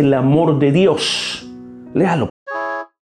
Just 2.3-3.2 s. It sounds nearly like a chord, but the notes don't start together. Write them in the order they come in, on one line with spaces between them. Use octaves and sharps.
C#5 G#4 E4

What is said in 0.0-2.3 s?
el amor de Dios. Léalo,